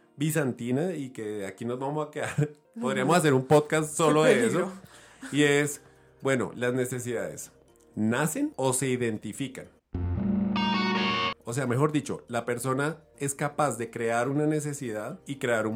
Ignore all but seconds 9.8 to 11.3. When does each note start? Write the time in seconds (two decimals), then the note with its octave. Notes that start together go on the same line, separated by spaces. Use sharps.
9.94 F2
10.15 A#2 G3 A3
10.57 D#4
10.74 F#4
10.95 A#4 C#5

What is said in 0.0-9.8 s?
bizantina y que aquí nos vamos a quedar. Podríamos hacer un podcast solo de eso. Y es, bueno, las necesidades, ¿nacen o se identifican?